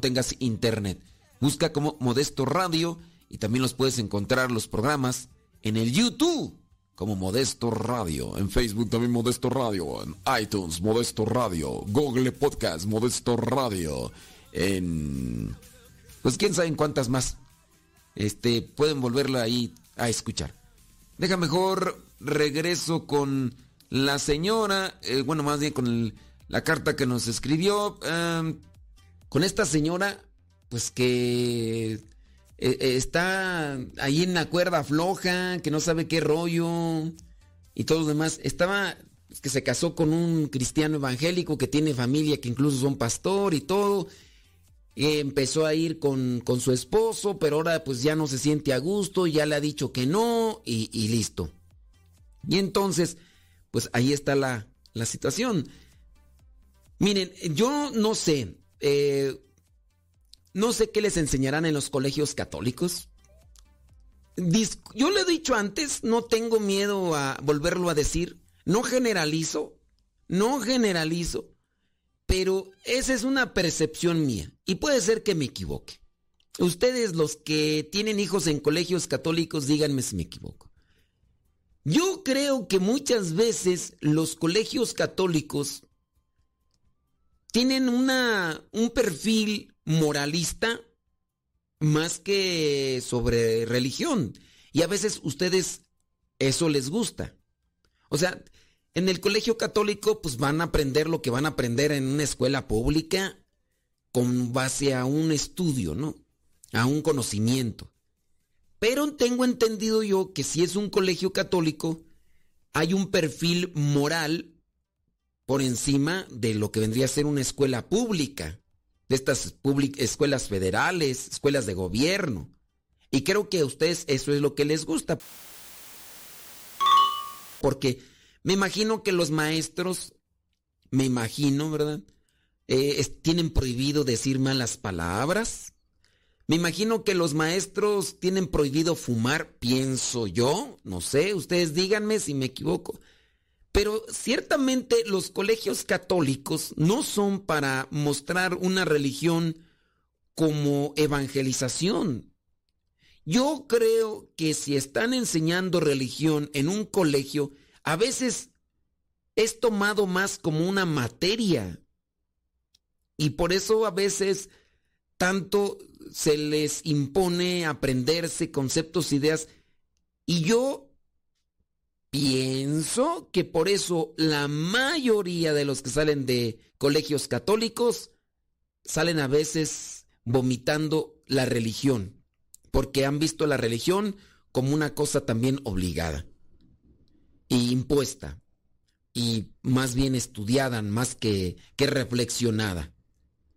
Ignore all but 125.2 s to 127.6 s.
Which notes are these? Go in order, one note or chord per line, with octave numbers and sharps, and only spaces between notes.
C#6
D6
C#6
F#7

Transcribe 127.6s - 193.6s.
porque me imagino que los maestros me imagino, ¿verdad? Eh, tienen prohibido decir malas palabras. Me imagino que los maestros tienen prohibido fumar, pienso yo, no sé, ustedes díganme si me equivoco. Pero ciertamente los colegios católicos no son para mostrar una religión como evangelización. Yo creo que si están enseñando religión en un colegio, a veces es tomado más como una materia. Y por eso a veces tanto se les impone aprenderse conceptos, ideas. Y yo pienso que por eso la mayoría de los que salen de colegios católicos salen a veces vomitando la religión, porque han visto la religión como una cosa también obligada e impuesta y más bien estudiada más que, que reflexionada.